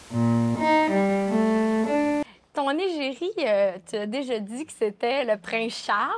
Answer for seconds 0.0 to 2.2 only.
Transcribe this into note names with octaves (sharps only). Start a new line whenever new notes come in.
A#2
D#4
G3
A3
D4